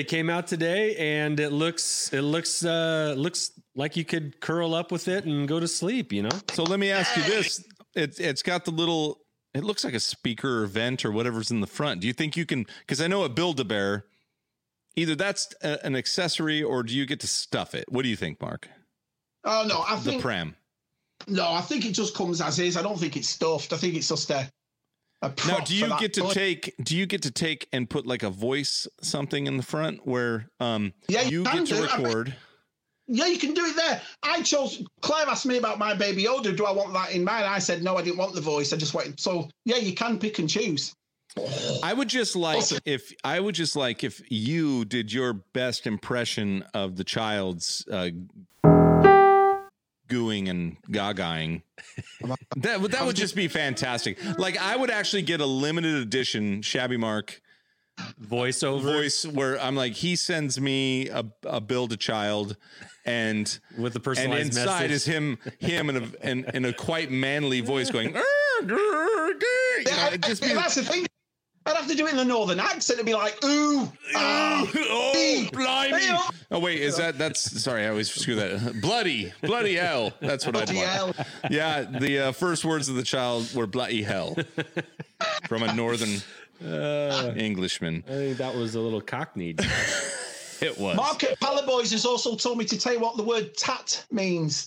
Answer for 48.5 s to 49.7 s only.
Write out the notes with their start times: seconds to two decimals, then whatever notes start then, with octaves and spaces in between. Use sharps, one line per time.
48.64 E1
49.04 G4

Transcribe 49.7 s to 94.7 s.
gooing and gagaing. that would that would just be fantastic. Like I would actually get a limited edition Shabby Mark Voiceover voice where I'm like he sends me a, a build a child and with the and personalized inside message. is him him in a in, in a quite manly voice going "Arr, grr, grr," you know, just be that's the thing. I'd have to do it in the northern accent. It'd be like, ooh, ah, oh, blimey. Hey, oh. Oh, wait, is that, that's, sorry, I always screw that. Bloody, bloody hell. That's what I'd want. hell. Yeah, the uh, first words of the child were bloody hell from a northern Englishman. I think that was a little cockneyed. It was. Market Palaboys has also told me to tell you what the word tat means.